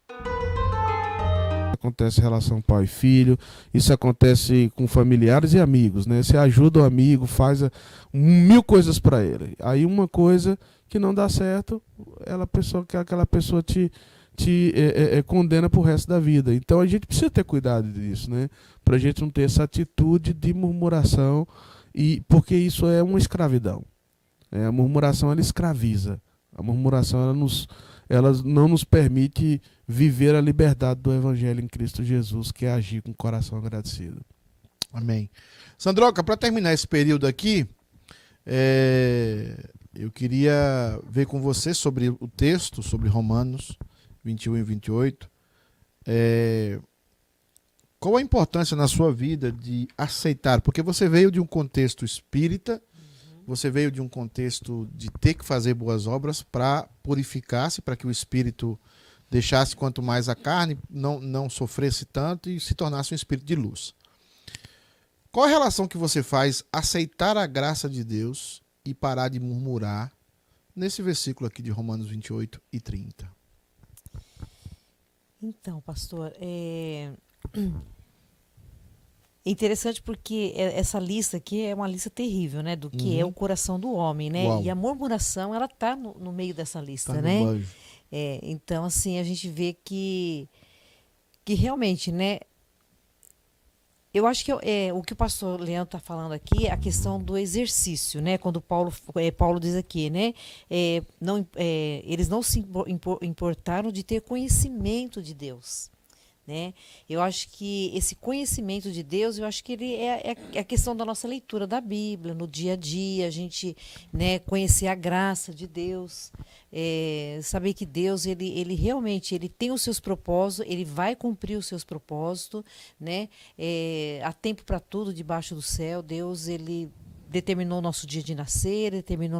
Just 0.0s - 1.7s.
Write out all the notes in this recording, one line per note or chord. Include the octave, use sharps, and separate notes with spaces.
B3
F2
E2 B4
F2 B4
F#2 C5
A4
G#4
A3
F2 D#5
G4
D#4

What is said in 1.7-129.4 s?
acontece em relação pai e filho, isso acontece com familiares e amigos, né? Você ajuda o amigo, faz mil coisas para ele. Aí uma coisa que não dá certo, ela pessoa que aquela pessoa te te é, é, é condena para o resto da vida. Então a gente precisa ter cuidado disso, né? Para a gente não ter essa atitude de murmuração e porque isso é uma escravidão. É, a murmuração ela escraviza. A murmuração ela, nos, ela não nos permite viver a liberdade do Evangelho em Cristo Jesus, que é agir com o coração agradecido. Amém. Sandroca, para terminar esse período aqui, é, eu queria ver com você sobre o texto, sobre Romanos 21 e 28. É, qual a importância na sua vida de aceitar? Porque você veio de um contexto espírita, uhum. você veio de um contexto de ter que fazer boas obras para purificar-se, para que o espírito deixasse quanto mais a carne, não, não sofresse tanto e se tornasse um espírito de luz. Qual a relação que você faz aceitar a graça de Deus e parar de murmurar nesse versículo aqui de Romanos 28 e 30? Então, pastor, é interessante porque é, essa lista aqui é uma lista terrível, né? Do que Uhum. é o coração do homem, né? Uau. E a murmuração, ela tá no, no meio dessa lista, Tá né? É, então, assim, a gente vê que, que realmente, né? Eu acho que é, o que o pastor Leandro está falando aqui é a questão do exercício, né? Quando Paulo, é, Paulo diz aqui, né? É, não, é, eles não se impo- impo- importaram de ter conhecimento de Deus. Né? Eu acho que esse conhecimento de Deus, eu acho que ele é, é a questão da nossa leitura da Bíblia, no dia a dia, a gente né, conhecer a graça de Deus, é, saber que Deus, ele, ele realmente ele tem os seus propósitos, ele vai cumprir os seus propósitos, né? É, há tempo para tudo debaixo do céu, Deus, ele determinou o nosso dia de nascer, determinou